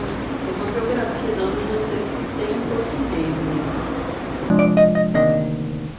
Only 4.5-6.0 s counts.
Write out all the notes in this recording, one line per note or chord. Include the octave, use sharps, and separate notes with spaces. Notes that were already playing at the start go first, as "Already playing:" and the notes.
Already playing: C3 F3 G#3 D4
D5
D#5
D#5
D2 C3 D#3 A#3 D4 D#5